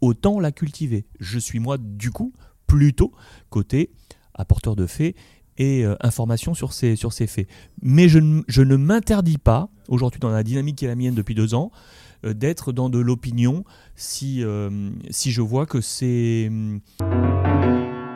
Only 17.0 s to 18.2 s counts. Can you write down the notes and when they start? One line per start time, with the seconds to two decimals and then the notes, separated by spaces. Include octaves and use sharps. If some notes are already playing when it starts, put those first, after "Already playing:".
Already playing: F#2 A2
17.11 B2
17.23 C#3
17.45 D3
17.49 C#3
17.62 B2